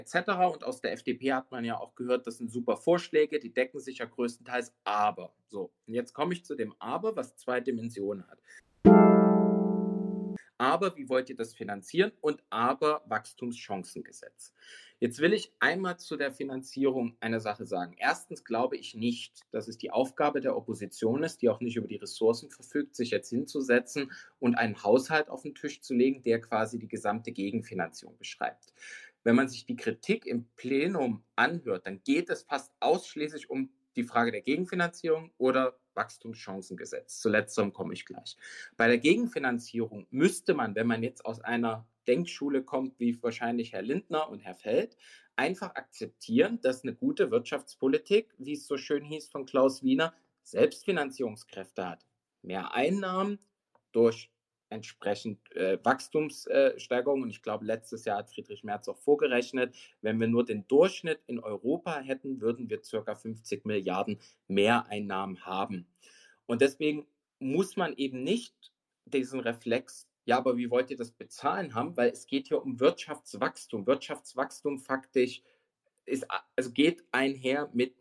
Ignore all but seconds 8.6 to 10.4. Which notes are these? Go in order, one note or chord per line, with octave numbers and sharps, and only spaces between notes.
F#3 G#3 E4 G4 A4 F5